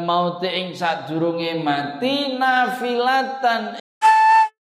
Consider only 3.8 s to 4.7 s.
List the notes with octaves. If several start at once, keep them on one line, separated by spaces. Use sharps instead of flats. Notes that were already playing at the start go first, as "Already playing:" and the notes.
A5